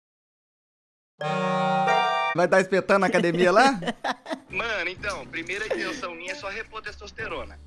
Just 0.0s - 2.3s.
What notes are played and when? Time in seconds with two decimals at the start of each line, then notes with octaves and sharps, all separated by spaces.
1.21 D#3 F#3 D5
1.87 B4 E5 F#5 G5 A#5 D6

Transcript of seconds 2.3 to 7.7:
Vai dar espetando na academia lá? Mano, então, primeira intenção minha é só repor testosterona.